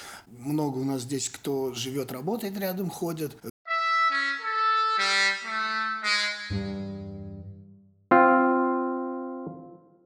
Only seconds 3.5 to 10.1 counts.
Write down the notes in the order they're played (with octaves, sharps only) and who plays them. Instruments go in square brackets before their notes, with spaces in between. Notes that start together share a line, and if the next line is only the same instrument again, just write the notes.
[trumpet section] E5
C#4
A4
G3
A3
G#3
[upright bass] E2 G2
[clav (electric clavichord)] C4 F4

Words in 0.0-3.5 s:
Много у нас здесь, кто живет, работает рядом, ходят.